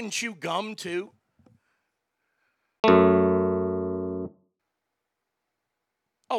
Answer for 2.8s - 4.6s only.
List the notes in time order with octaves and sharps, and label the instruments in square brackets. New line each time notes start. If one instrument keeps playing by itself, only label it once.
[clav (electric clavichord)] F#2 A3